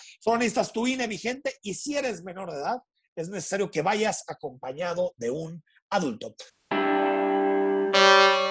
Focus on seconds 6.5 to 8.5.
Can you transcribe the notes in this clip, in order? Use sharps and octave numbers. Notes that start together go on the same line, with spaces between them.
G3 D4 E4
G3 C#5 D5